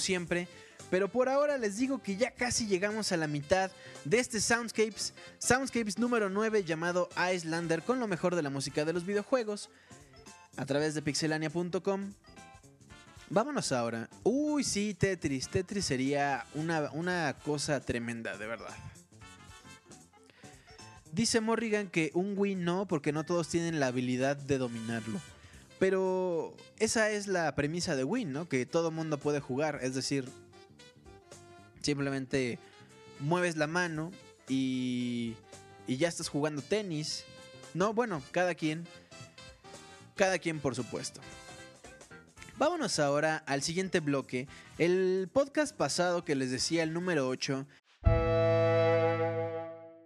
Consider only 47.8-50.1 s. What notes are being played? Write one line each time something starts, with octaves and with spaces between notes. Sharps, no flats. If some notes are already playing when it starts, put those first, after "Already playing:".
A2 E3 B4 E5